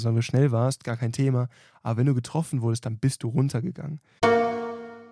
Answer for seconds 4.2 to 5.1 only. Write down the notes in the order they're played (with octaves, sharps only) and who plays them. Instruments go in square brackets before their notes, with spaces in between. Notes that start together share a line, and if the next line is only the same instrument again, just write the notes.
[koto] A#3 F#4